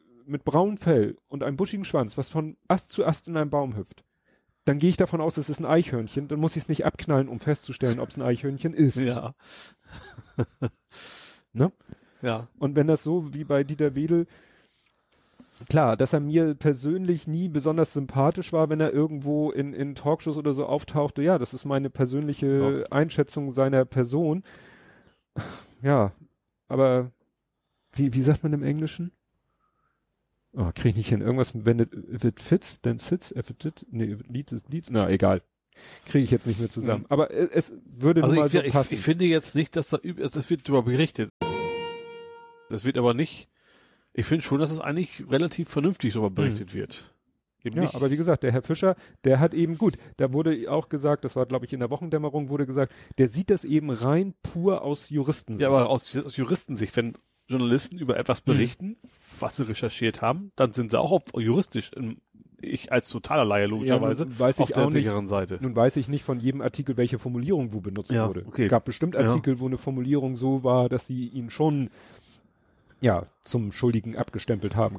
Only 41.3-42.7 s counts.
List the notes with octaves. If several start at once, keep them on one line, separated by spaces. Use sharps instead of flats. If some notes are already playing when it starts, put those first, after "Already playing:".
A#4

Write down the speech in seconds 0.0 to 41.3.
mit braunem Fell und einem buschigen Schwanz, was von Ast zu Ast in einem Baum hüpft, dann gehe ich davon aus, es ist ein Eichhörnchen, dann muss ich es nicht abknallen, um festzustellen, ob es ein Eichhörnchen ist. Ja. ne? Ja. Und wenn das so wie bei Dieter Wedel, klar, dass er mir persönlich nie besonders sympathisch war, wenn er irgendwo in, in Talkshows oder so auftauchte, ja, das ist meine persönliche ja. Einschätzung seiner Person. Ja, aber wie, wie sagt man im Englischen? Oh, krieg ich nicht hin. Irgendwas, wenn it, if it fits, then sits, if it did, nee, if it leads, it leads. Na, egal. Kriege ich jetzt nicht mehr zusammen. Mhm. Aber es, würde also mal so ich, passen. Ich, ich finde jetzt nicht, dass da, das wird darüber berichtet.